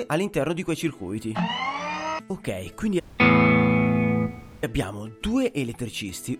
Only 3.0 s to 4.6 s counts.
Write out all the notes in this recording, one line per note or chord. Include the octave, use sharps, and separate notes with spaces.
E2 A2 B3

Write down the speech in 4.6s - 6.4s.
abbiamo due elettricisti,